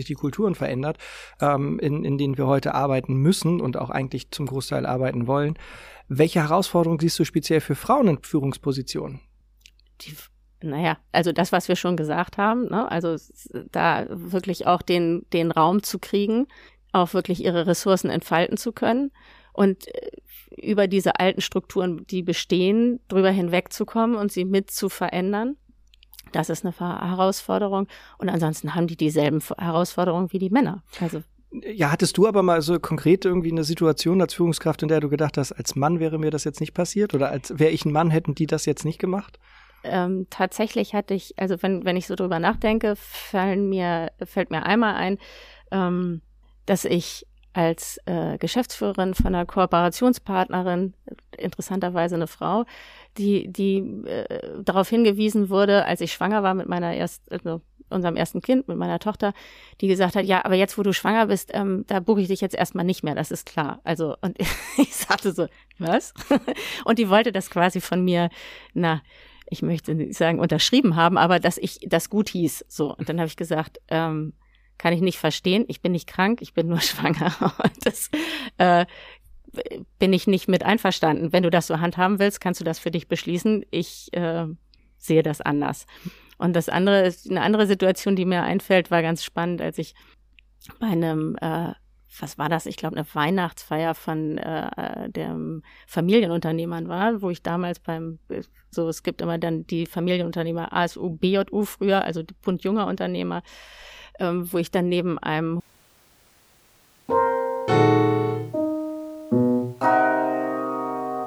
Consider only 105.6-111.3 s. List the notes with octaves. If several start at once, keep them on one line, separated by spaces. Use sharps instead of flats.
C4 A#4 C5
A#2 D#3 G#3 F#4 A4
D#4
B2
C3 D#4 F#4 A#4